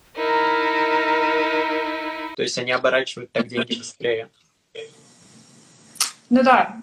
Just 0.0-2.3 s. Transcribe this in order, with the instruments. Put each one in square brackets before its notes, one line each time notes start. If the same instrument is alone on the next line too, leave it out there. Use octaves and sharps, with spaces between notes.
[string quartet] D#4 E4 [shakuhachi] A#4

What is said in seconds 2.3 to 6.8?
То есть они оборачивают так деньги быстрее. Ну да.